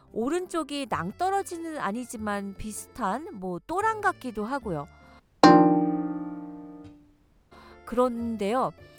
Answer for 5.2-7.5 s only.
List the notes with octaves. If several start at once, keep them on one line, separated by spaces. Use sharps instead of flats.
D#3 F3 C4 D4